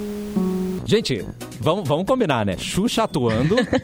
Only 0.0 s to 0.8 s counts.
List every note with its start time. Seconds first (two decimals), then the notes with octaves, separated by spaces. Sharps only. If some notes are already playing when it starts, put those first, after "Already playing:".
Already playing: G#3
0.36 F#3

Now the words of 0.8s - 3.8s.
Gente, vamos, vamos combinar, né? Xuxa atuando